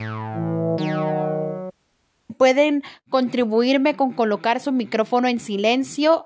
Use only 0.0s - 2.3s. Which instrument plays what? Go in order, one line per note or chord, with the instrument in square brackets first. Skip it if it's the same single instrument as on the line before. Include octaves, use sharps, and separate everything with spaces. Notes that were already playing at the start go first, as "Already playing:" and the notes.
Already playing: [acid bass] A2
[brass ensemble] E3
[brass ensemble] D#3 [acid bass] F#3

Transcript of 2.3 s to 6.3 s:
pueden contribuirme con colocar su micrófono en silencio,